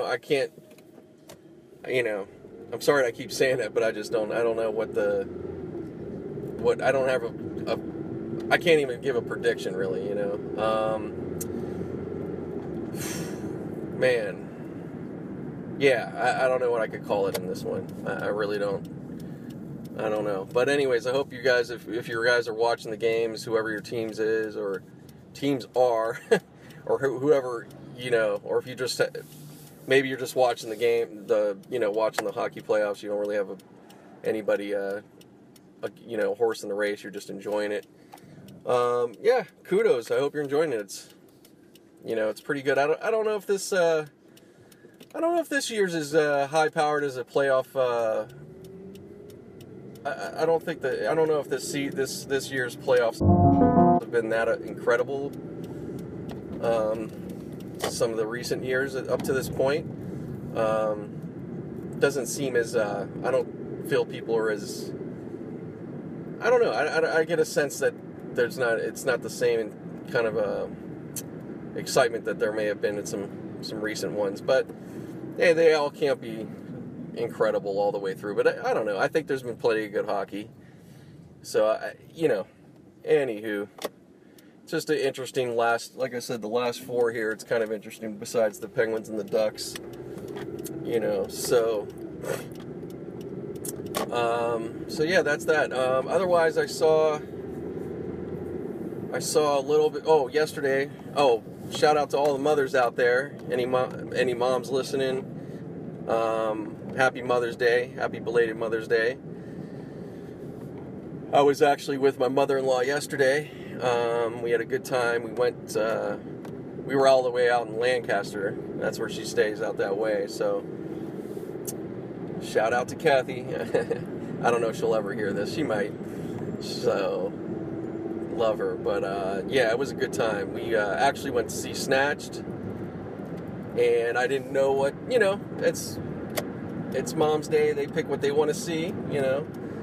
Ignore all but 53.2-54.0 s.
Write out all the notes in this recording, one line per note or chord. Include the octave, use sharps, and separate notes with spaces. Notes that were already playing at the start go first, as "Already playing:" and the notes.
Already playing: G1
F3
C#3
B3
F3